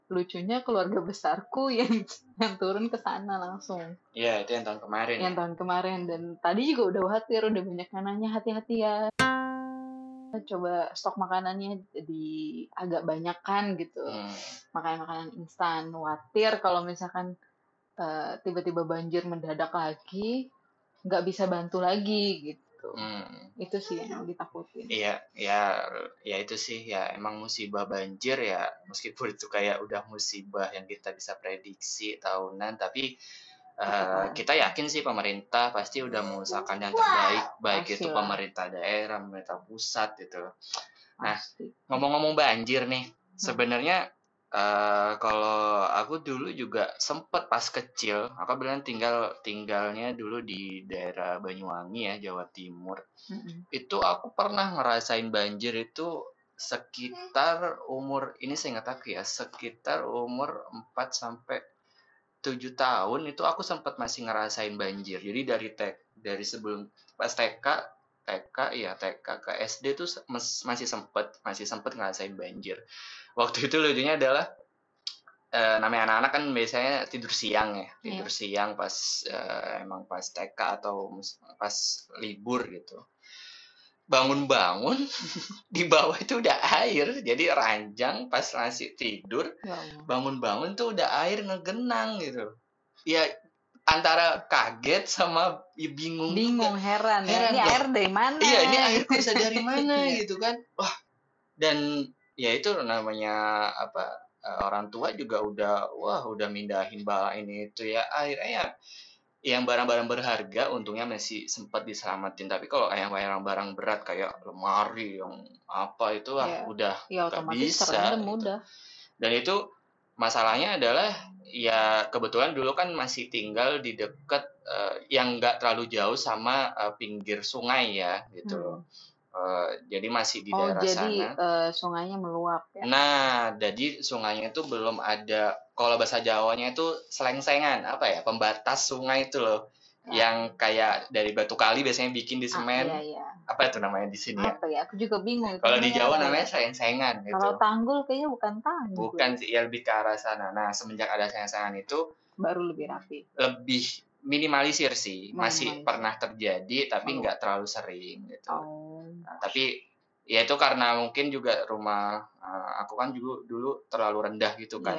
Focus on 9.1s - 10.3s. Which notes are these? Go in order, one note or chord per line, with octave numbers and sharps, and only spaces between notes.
C4